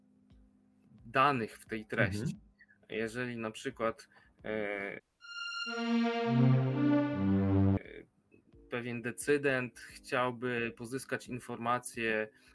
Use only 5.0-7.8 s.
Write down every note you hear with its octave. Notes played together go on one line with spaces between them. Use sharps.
F6
A#3
C3
D4
G2